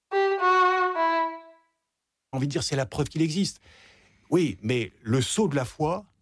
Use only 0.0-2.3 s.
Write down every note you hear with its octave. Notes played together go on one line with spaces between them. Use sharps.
G4
F#4
E4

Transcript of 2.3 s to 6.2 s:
envie de dire c'est la preuve qu'il existe. Oui, mais le saut de la foi,